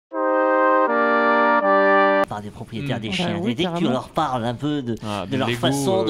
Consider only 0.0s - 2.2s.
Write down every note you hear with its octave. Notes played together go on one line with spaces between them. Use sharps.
D#4 G4 C5
A#3 D4 G4 A#4 D5
G3 D4 G4 D5